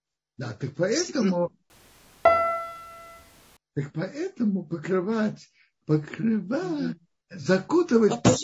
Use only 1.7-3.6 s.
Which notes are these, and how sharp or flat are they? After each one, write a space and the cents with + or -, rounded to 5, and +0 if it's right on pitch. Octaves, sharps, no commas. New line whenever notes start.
E5 +30